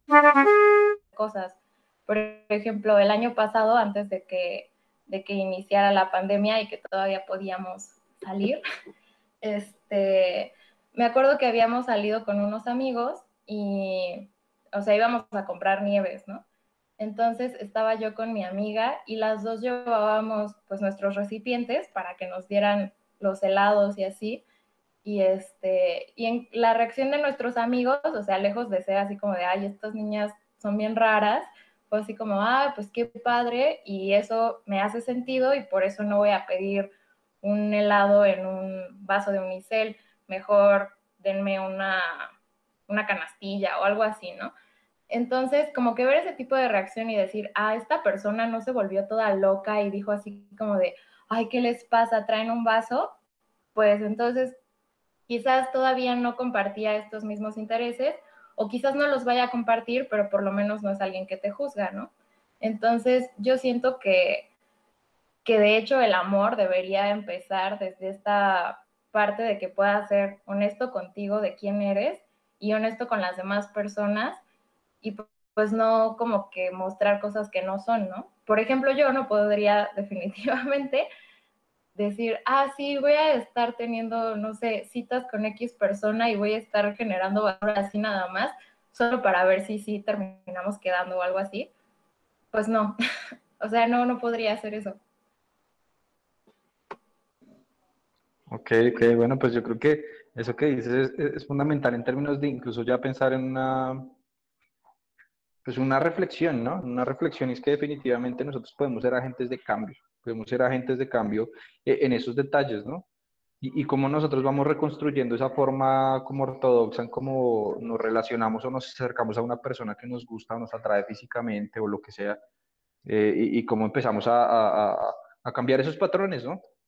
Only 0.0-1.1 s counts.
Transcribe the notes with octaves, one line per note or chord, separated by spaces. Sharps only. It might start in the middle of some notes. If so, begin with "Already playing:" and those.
D4
D4
C#4
G#4